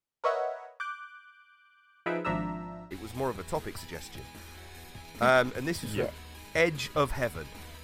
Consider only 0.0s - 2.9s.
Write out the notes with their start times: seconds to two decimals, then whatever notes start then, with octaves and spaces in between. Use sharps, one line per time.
0.24 A#4 B4 C#5 D#5 E5 F#5
0.80 D6 F#6 G6
2.06 F3 D#4 G#4 B4 E5 D7
2.25 G#1 F3 D4 E5 A#5 E6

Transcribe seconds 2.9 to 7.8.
It was more of a topic suggestion. Um, and this is Yeah. Edge of Heaven,